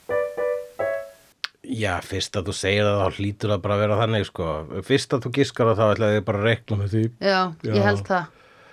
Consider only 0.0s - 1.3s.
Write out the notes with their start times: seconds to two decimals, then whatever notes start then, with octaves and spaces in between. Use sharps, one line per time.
0.09 B4 D5
0.37 B4 D5
0.79 C#5 E5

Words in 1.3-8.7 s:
Já, fyrst að þú segir það þá hlýtur það bara að vera þannig, sko. Fyrst að þú giskar það þá ætlaði ég bara að rekla með því. já, Já. ég held það